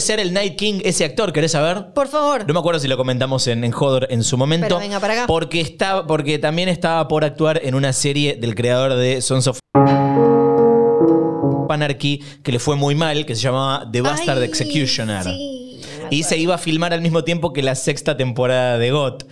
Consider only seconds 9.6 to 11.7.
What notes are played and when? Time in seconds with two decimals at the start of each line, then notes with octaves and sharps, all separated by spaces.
9.75 C#3
10.16 A#3
10.58 A#3
11.00 E3
11.43 C#3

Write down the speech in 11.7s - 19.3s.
Anarchy que le fue muy mal, que se llamaba The Bastard Ay, Executioner. sí, y se iba a filmar al mismo tiempo que la sexta temporada de GOT.